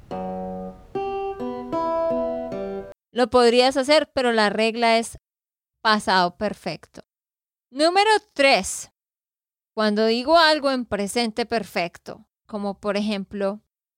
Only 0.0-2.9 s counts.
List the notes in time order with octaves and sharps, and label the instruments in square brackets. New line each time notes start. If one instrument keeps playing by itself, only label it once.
[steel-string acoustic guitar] F#2
G4
B3
E4
B3
G3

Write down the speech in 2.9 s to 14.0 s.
Lo podrías hacer, pero la regla es pasado perfecto. Número tres. Cuando digo algo en presente perfecto, como por ejemplo,